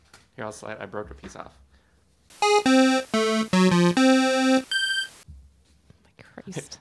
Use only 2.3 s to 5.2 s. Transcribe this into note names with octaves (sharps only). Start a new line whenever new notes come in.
G#4
C4
A3
F#3
F3
C4
G6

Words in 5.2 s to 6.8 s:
My Christ.